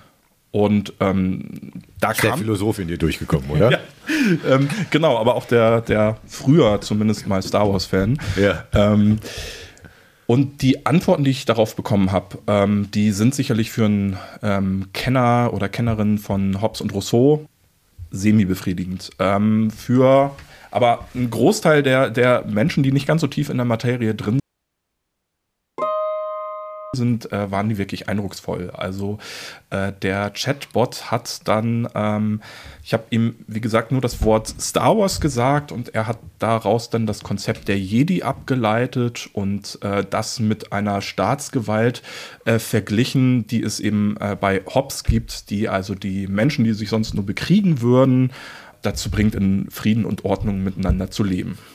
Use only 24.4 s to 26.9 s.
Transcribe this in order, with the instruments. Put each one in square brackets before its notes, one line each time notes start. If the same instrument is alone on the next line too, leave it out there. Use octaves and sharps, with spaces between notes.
[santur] C5 D#5